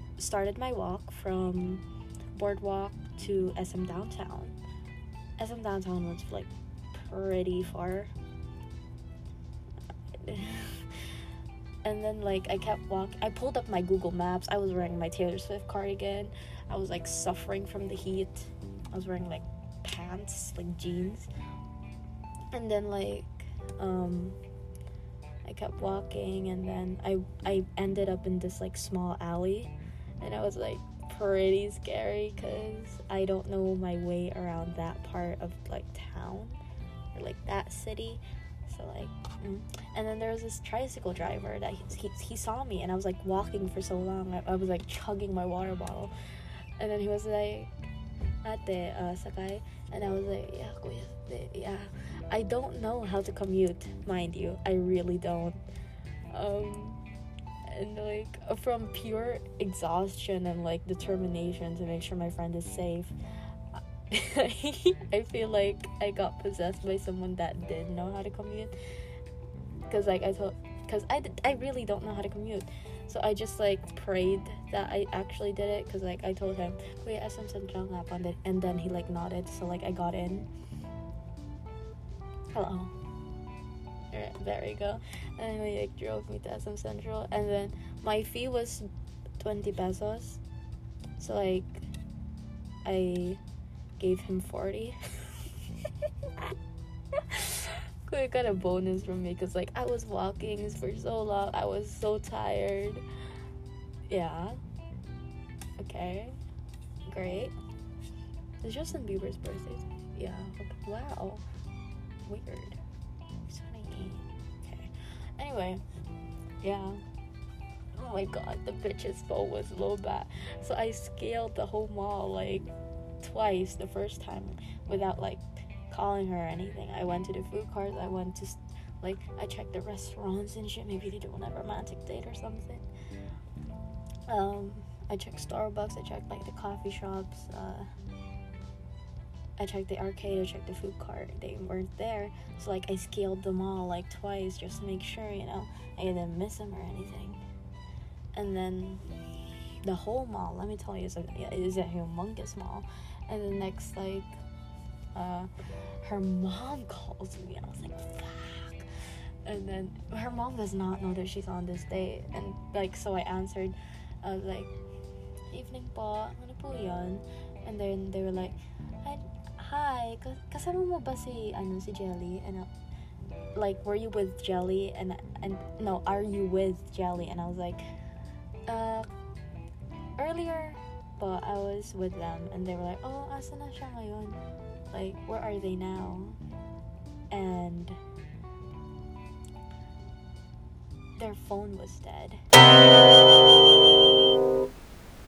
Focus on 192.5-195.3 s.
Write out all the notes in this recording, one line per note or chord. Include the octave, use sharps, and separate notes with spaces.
C3 D#3 B3 G7